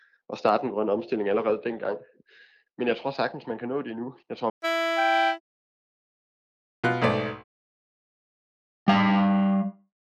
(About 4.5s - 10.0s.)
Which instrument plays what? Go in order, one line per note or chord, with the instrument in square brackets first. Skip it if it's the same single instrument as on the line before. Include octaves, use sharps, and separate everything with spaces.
[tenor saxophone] E4
[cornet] G5
[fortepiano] B2 F4 F#6
B1 G#2 A3 D5
[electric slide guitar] G3 F5